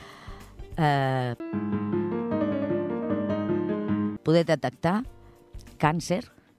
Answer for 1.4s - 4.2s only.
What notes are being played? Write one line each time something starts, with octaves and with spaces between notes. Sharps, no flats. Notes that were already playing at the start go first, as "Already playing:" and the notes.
Already playing: E4
G#2
G#2
F3
A#3
G#2 D#4
D4
G#2 C#4
D4
F3
A#3
D#4
G#2 D4
G#2 D#4
F3
G#3
G#2